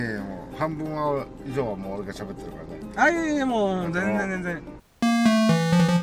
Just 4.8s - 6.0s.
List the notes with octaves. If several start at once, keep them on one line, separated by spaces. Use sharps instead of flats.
A#3
A3
E3
F3
E3
F3